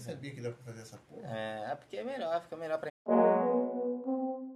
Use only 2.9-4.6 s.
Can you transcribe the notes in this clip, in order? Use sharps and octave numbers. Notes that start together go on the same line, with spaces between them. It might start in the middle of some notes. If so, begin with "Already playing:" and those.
F#3 G#3 A#3
B3
B3
C4